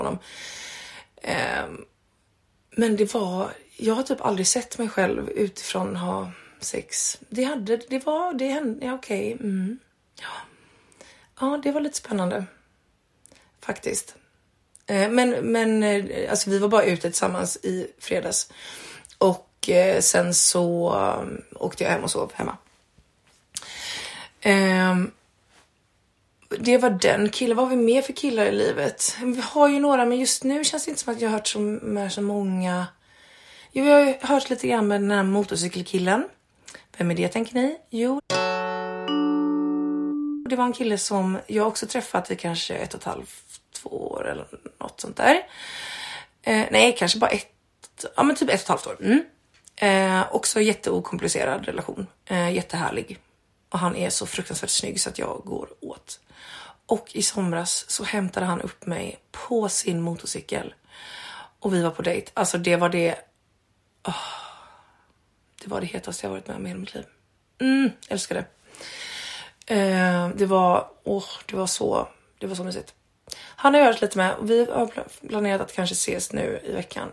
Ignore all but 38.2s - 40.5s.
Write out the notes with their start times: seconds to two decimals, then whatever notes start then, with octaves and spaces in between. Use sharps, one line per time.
38.30 F#3 F#4 A4
39.08 D4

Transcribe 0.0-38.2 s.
honom. Eh, men det var, jag har typ aldrig sett mig själv utifrån ha sex. Det hade, det var, det hände, ja okej. Okay. Mm. Ja. ja, det var lite spännande. Faktiskt. Eh, men, men eh, alltså vi var bara ute tillsammans i fredags. Och eh, sen så åkte jag hem och sov hemma. Ehm, det var den killen. Vad har vi mer för killar i livet? Vi har ju några, men just nu känns det inte som att jag har hört så, med så många. Jo, jag har hört lite grann med den här motorcykelkillen. Vem är det tänker ni? Jo,